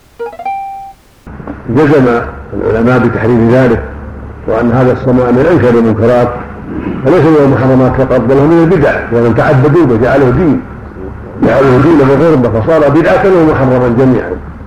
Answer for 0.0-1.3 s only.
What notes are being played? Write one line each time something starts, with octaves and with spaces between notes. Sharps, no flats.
A#4
G#5
E5
F5
G5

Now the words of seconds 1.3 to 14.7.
جزم العلماء بتحريم ذلك وأن هذا السماء من أنكر المنكرات فليس من المحرمات فقط بل هو من البدع ومن تعبدوا وجعله دين. جعله دين بغربة فصار بدعة ومحرما جميعا.